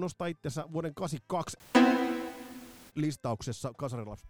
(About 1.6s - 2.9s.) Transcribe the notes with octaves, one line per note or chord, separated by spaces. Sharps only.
B3 C4 E4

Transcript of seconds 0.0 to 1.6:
nostaa itsensä vuoden 82